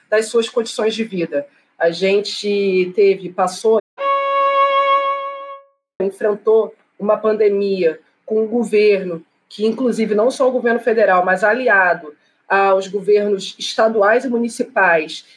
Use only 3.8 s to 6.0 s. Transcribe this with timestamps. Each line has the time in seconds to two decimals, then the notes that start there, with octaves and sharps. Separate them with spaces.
3.98 C#5 C#6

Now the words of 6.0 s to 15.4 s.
enfrentou uma pandemia com um governo que, inclusive, não só o governo federal, mas aliado aos governos estaduais e municipais,